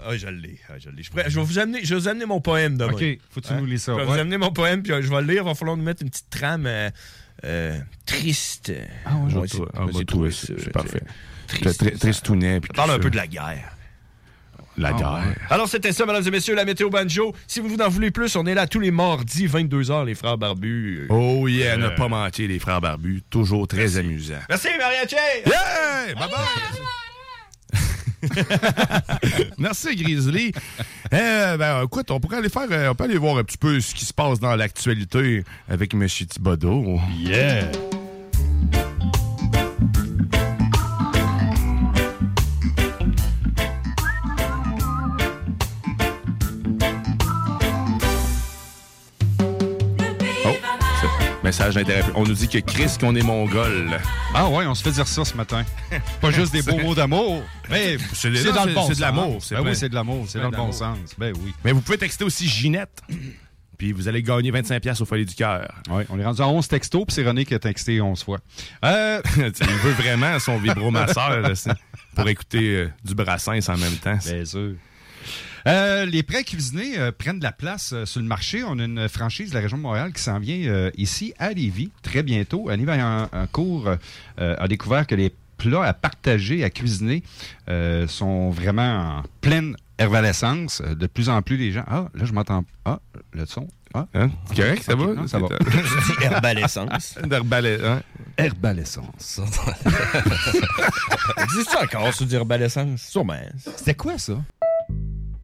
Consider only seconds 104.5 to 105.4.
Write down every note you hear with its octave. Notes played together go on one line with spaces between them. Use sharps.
E5
G#1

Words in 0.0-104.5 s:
Ah, je l'ai. Ah, je l'ai. Je. Je vais vous amener, je vais vous amener mon poème demain. OK, faut que tu nous lis ça, Je vais ouais. vous amener mon poème, puis euh, je vais le lire. Il va falloir nous mettre une petite trame euh, euh, triste. Ah, on va Ouais, trouver- c'est- on va c'est trouver ça, ça, c'est parfait. Triste, Tristounet. On parle un ça. peu de la guerre. La Ah, guerre. ouais. Alors, c'était ça, mesdames et messieurs, la météo banjo. Si vous en voulez plus, on est là tous les mardis, 22h, les frères barbus. Oh yeah, ne Euh, pas manquer les frères barbus. Toujours très amusant. Merci, Mariachi! Yeah! Bye bye! Merci, Grizzly. Euh, ben, écoute, on pourrait aller faire, euh, on peut aller voir un petit peu ce qui se passe dans l'actualité avec M. Thibodeau. Yeah! Message d'intérêt. On nous dit que Chris, qu'on est mongol. Ah ouais, on se fait dire ça ce matin. Pas juste des beaux mots d'amour, mais C'est dans le bon c'est de sens. l'amour, c'est Ben oui, c'est de l'amour, c'est Plein dans le bon sens. Ben oui. Mais vous pouvez texter aussi Ginette. Puis vous allez gagner 25$ piastres au folie du cœur. Oui, on est rendu à 11 textos, puis c'est René qui a texté 11 fois. Euh, Il veut vraiment son vibromasseur là, pour écouter euh, du Brassens en même temps. Bien sûr. Euh, les prêts cuisinés euh, prennent de la place euh, sur le marché. On a une franchise de la région de Montréal qui s'en vient euh, ici à Lévis très bientôt. Annie euh, a découvert que les plats à partager, à cuisiner, sont vraiment en pleine Herbalescence, euh, de plus en plus les gens. Ah, là, je m'entends. Ah, le son. Ah, hein? correct, ça va? non, ça va. dis herbalescence. Hein? Herbalescence. Existe-tu encore sur du herbalescence? Sûrement. C'était quoi ça?